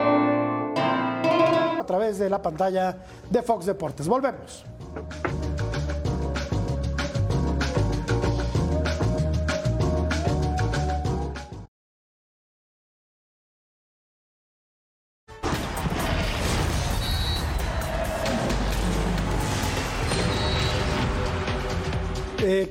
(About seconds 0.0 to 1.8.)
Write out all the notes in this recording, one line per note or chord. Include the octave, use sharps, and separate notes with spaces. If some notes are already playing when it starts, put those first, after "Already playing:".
Already playing: A#2 A3 C4 D4
A#2 F3 C4 E4
E4
F4
E4
F4
E4